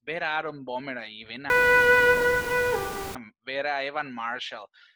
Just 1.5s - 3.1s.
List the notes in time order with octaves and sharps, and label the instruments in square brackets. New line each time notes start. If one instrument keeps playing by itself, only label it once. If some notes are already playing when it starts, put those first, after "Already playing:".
Already playing: [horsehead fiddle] B4
B4
B4
G4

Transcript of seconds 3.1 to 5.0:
ver a Evan Marshall,